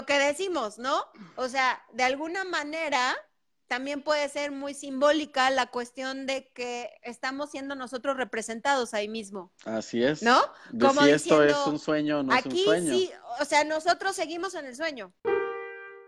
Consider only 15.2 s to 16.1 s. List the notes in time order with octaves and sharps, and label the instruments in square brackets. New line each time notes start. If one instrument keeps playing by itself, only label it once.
[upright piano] G4 A#4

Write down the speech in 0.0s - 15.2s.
que decimos, ¿no? O sea, de alguna manera también puede ser muy simbólica la cuestión de que estamos siendo nosotros representados ahí mismo, Así es. ¿no? De Como si esto es diciendo, un sueño no es un Aquí sueño. sí, o sea, nosotros seguimos en el sueño,